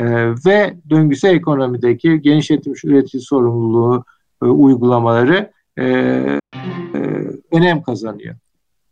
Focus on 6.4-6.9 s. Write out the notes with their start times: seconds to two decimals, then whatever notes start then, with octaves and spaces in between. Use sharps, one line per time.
6.54 C3
6.63 F#3
6.70 F3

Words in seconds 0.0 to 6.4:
ve döngüsel ekonomideki genişletilmiş üretici sorumluluğu e, uygulamaları e,